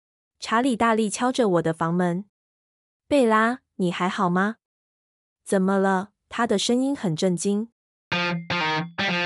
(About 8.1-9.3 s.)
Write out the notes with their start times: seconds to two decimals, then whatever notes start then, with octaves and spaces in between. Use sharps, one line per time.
8.13 F3
8.51 F3
8.61 D#3
9.00 G3
9.08 F3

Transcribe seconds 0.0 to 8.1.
查理大力敲着我的房门。贝拉，你还好吗？怎么了？他的声音很震惊。